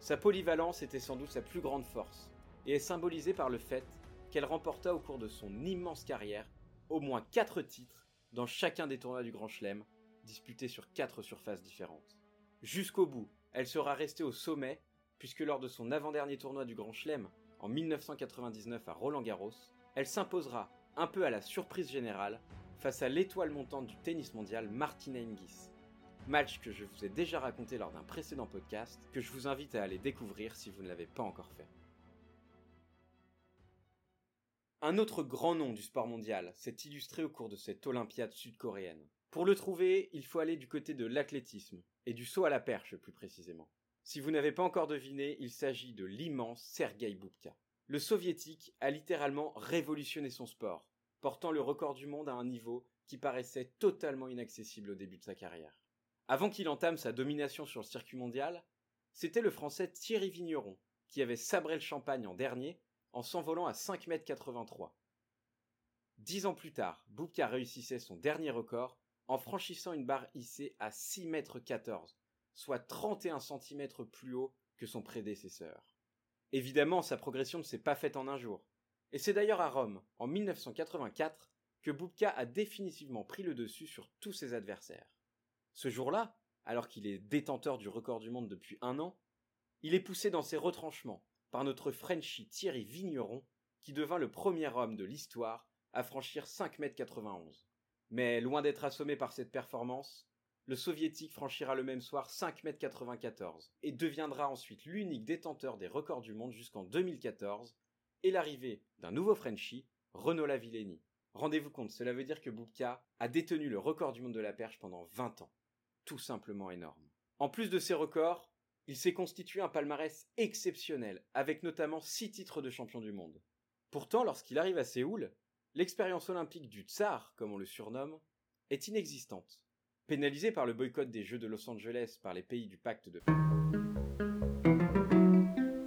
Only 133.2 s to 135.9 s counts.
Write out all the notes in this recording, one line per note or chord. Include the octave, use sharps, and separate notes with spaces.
C#2 D#3
C#2
G#3
C#2
G#3
C#2
B2 E3
F3
C#2
G3
F#3 E4
E4
C4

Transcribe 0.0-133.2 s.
Sa polyvalence était sans doute sa plus grande force, et est symbolisée par le fait qu'elle remporta au cours de son immense carrière au moins 4 titres dans chacun des tournois du Grand Chelem, disputés sur 4 surfaces différentes. Jusqu'au bout, elle sera restée au sommet, puisque lors de son avant-dernier tournoi du Grand Chelem, en 1999 à Roland Garros, elle s'imposera, un peu à la surprise générale, face à l'étoile montante du tennis mondial Martina Hingis. Match que je vous ai déjà raconté lors d'un précédent podcast, que je vous invite à aller découvrir si vous ne l'avez pas encore fait. Un autre grand nom du sport mondial s'est illustré au cours de cette Olympiade sud-coréenne. Pour le trouver, il faut aller du côté de l'athlétisme, et du saut à la perche plus précisément. Si vous n'avez pas encore deviné, il s'agit de l'immense Sergei Boubka. Le soviétique a littéralement révolutionné son sport, portant le record du monde à un niveau qui paraissait totalement inaccessible au début de sa carrière. Avant qu'il entame sa domination sur le circuit mondial, c'était le français Thierry Vigneron qui avait sabré le champagne en dernier en s'envolant à 5,83 m. Dix ans plus tard, Boubka réussissait son dernier record en franchissant une barre hissée à 6,14 m, soit 31 cm plus haut que son prédécesseur. Évidemment, sa progression ne s'est pas faite en un jour. Et c'est d'ailleurs à Rome, en 1984, que Boubka a définitivement pris le dessus sur tous ses adversaires. Ce jour-là, alors qu'il est détenteur du record du monde depuis un an, il est poussé dans ses retranchements par notre Frenchie Thierry Vigneron, qui devint le premier homme de l'histoire à franchir 5 m 91. Mais loin d'être assommé par cette performance, le soviétique franchira le même soir 5,94 m et deviendra ensuite l'unique détenteur des records du monde jusqu'en 2014 et l'arrivée d'un nouveau Frenchie, Renaud Lavillenie. Rendez-vous compte, cela veut dire que Bubka a détenu le record du monde de la perche pendant 20 ans. Tout simplement énorme. En plus de ces records, il s'est constitué un palmarès exceptionnel, avec notamment 6 titres de champion du monde. Pourtant, lorsqu'il arrive à Séoul, l'expérience olympique du tsar, comme on le surnomme, est inexistante. Pénalisé par le boycott des Jeux de Los Angeles par les pays du pacte de